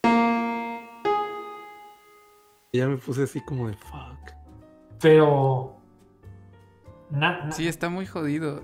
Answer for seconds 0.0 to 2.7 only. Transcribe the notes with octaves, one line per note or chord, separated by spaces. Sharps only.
A#3
G#4